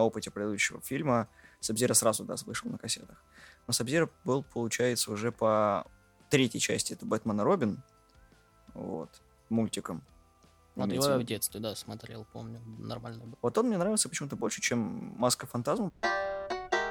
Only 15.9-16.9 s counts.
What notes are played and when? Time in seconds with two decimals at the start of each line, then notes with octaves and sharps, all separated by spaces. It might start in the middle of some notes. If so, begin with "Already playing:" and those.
16.03 G3 F4 G4 D5
16.50 F#4 F#5
16.72 G#3 F#4 G4 A#4 E5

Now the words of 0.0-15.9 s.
опыте предыдущего фильма Сабзира сразу да, вышел на кассетах. Но Сабзира был, получается, уже по третьей части, это Бэтмен и Робин, вот, мультиком. Вот его я в детстве, да, смотрел, помню, нормально был. Вот он мне нравился почему-то больше, чем Маска Фантазма,